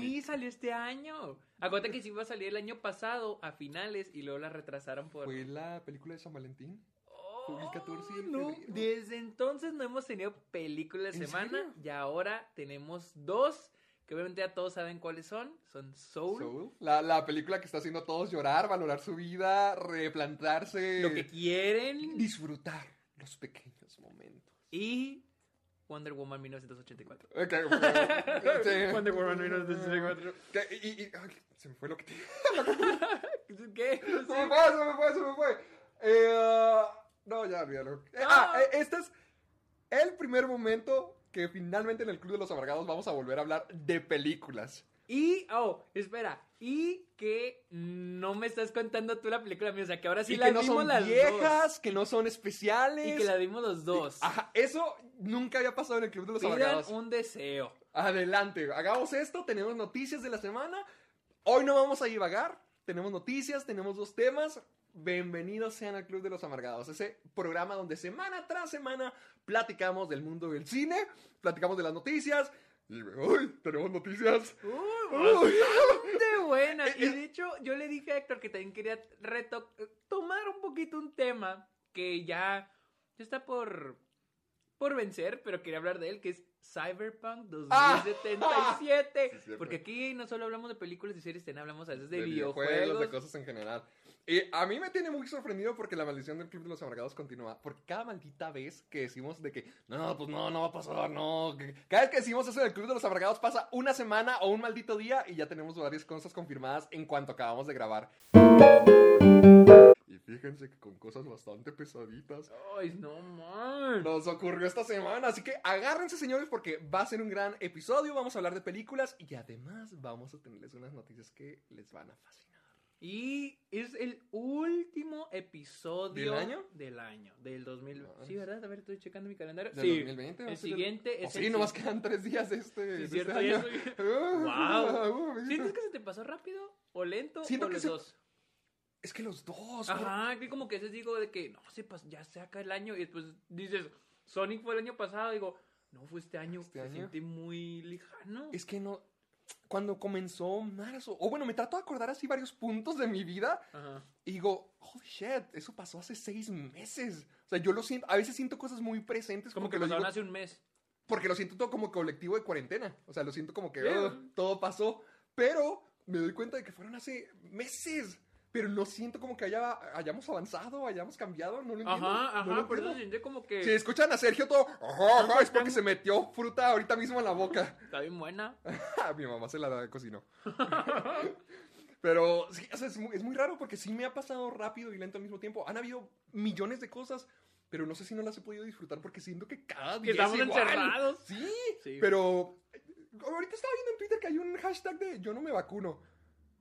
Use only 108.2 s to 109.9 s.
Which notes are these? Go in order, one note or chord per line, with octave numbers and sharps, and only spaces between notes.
A3 A#3 E4 F4
A#4 C#5 D5 G#5
F4 G#4 C5
G3 D4
G3
G4 A4 B4 D#5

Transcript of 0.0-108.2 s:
Sí, salió este año. Acuérdate que sí iba a salir el año pasado a finales y luego la retrasaron por. ¿Fue la película de San Valentín? Oh, el 14 de no. febrero. Desde entonces no hemos tenido película de ¿En semana serio? y ahora tenemos dos que obviamente ya todos saben cuáles son. Son Soul, Soul. La, la película que está haciendo a todos llorar, valorar su vida, replantarse. Lo que quieren Disfrutar los pequeños momentos. y Wonder Woman 1984. Ok, ok, sí. Wonder Woman 1984. ¿Qué? Y, y- ay, se me fue lo que te... ¿Qué? Se me fue, se me fue, se me fue. Eh, no, ya, olvídalo. Eh, ah, eh, este es el primer momento que finalmente en el Club de los Amargados vamos a volver a hablar de películas. Y, oh, espera, y que no me estás contando tú la película mía, o sea, que ahora sí y la que no vimos son las viejas, que no son especiales. Y que la vimos los dos. Ajá, eso nunca había pasado en el Club de los Pidan Amargados. un deseo. Adelante, hagamos esto, tenemos noticias de la semana. Hoy no vamos a divagar, tenemos noticias, tenemos dos temas. Bienvenidos sean al Club de los Amargados, ese programa donde semana tras semana platicamos del mundo del cine, platicamos de las noticias. Y hoy tenemos noticias. Uy, Uy. bastante buena. Eh, Y de hecho, yo le dije a Héctor que también quería reto tomar un poquito un tema que ya, ya está por, por vencer, pero quería hablar de él, que es Cyberpunk 2077. Sí, cierto. porque aquí no solo hablamos de películas y series, también hablamos a veces de, de videojuegos. de cosas en general. Y a mí me tiene muy sorprendido porque la maldición del Club de los Amargados continúa. Porque cada maldita vez que decimos de que, no, pues no, no va a pasar, no. Cada vez que decimos eso del Club de los Amargados pasa una semana o un maldito día y ya tenemos varias cosas confirmadas en cuanto acabamos de grabar.